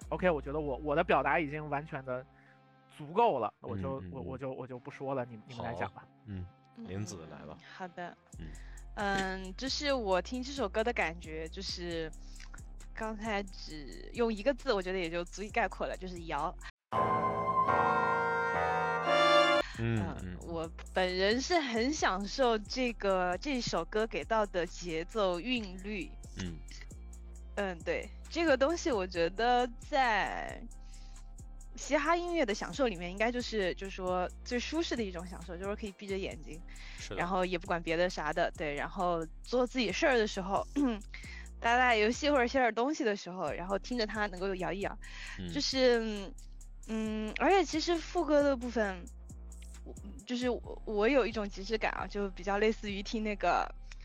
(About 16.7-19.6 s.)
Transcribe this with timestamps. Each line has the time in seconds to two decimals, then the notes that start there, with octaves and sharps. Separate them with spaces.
16.93 A#1 E2 A2 C6
17.68 E2 A2 C#3 A#4 C5
18.54 E2 B3 D6
19.06 C#4 E4 F4 D5 F5